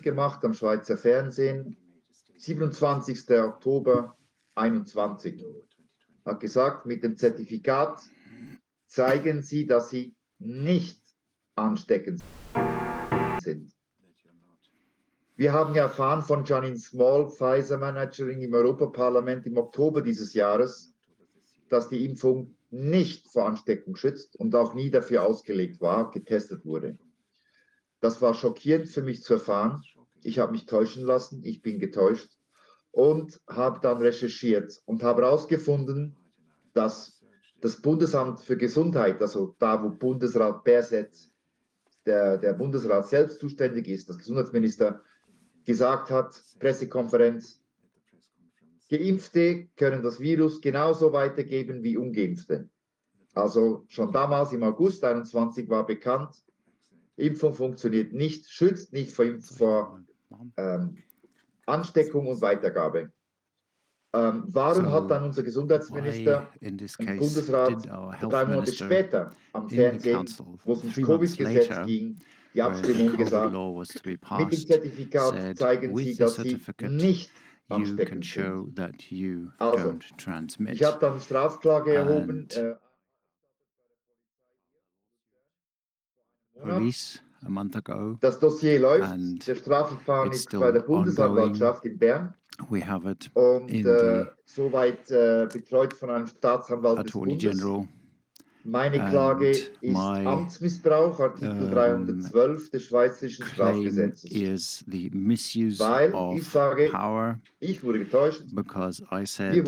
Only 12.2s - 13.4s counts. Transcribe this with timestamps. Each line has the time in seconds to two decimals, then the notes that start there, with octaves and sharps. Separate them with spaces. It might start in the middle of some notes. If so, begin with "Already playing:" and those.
12.55 E2 B2 G3 A#3
13.12 E2 B2 G3 A#3